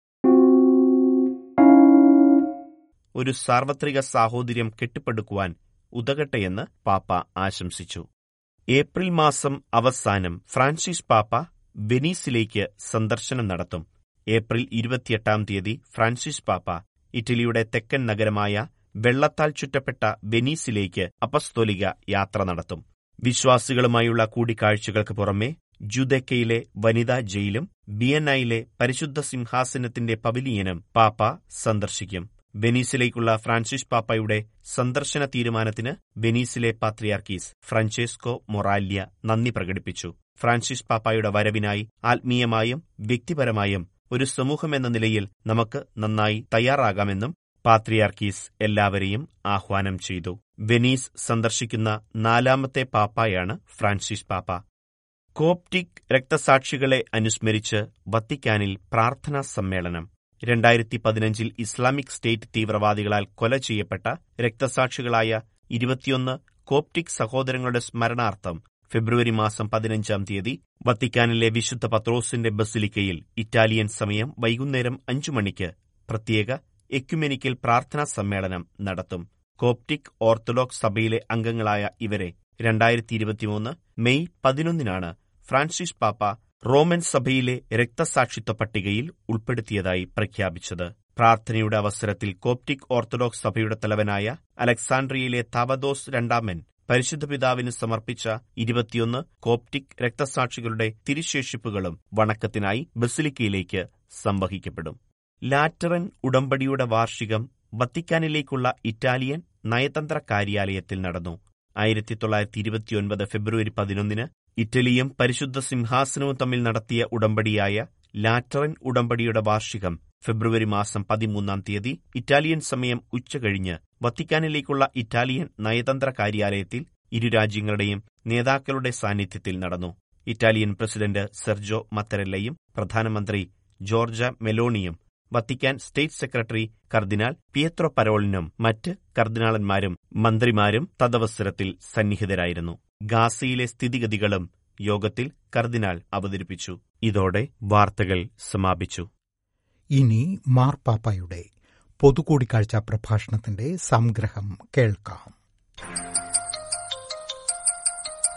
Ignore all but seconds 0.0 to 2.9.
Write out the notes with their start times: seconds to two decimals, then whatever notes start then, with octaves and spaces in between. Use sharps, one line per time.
0.24 C4 F4 F#4
1.58 C#4 D#4 E4 C#5 F5